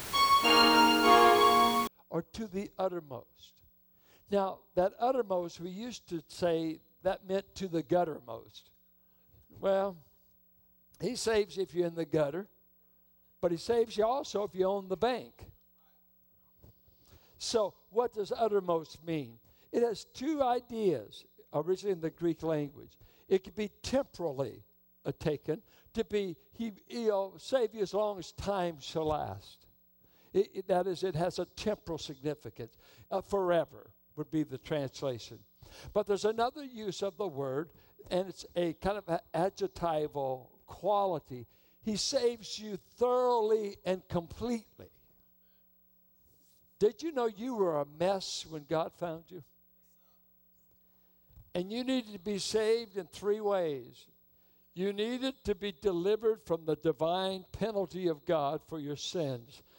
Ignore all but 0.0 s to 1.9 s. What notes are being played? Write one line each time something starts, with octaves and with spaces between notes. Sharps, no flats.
C#6
A#3 D#4 G#4 F6
F6
A#3 F4 G#4 C#6
C#6